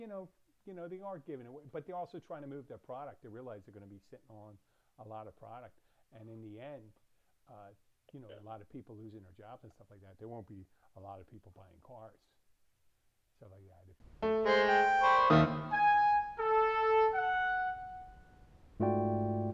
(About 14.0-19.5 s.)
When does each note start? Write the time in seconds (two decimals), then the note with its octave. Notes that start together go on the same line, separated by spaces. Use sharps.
14.22 A3
14.46 G#3 C5
14.68 G5
15.03 C5 B5 C#6
15.30 D#2 D#3 E5 F5 D#6
15.72 G#5
16.38 A4
17.14 F#5
18.80 G#2 A3 F4 F#4 D5 G5